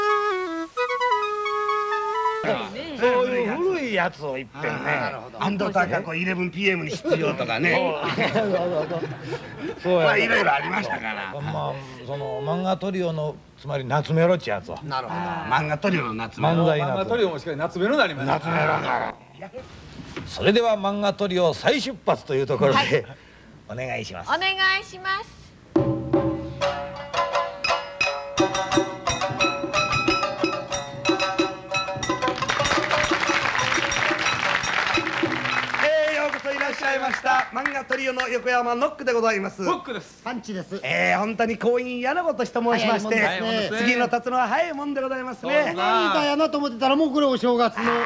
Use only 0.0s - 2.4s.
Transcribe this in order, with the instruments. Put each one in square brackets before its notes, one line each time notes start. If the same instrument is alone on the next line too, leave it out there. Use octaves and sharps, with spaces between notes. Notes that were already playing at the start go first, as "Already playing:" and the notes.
Already playing: [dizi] G#4
[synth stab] C#6
[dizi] F#4
E4
[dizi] B4 [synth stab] D#6
[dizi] B4 [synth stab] C#6
[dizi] B4 [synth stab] B5
[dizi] G#4 [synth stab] B5
[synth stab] D#6
C#6
C#6
A5
[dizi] A4 [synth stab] B5
[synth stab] B5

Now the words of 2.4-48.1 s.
から そういう古いやつをいっぺんねアンドタカコ 11PM に出場とかね。そう。まあいやろいろありましたから。まあその漫画トリオのつまり夏メロっちやつは。なるほど。漫画トリオの夏漫才漫画夏トリオもしっかり夏目のなりました。夏メロなそれでは漫画トリオ再出発というところでお願いします。お願いします。漫画トリオの横山ノックでございます。フックです。パンチです。えー、本当に婚姻嫌なことと申しまして、ね次の立つのは早いもんでございますそうねいたやなと思ってたらもうこれお正月の。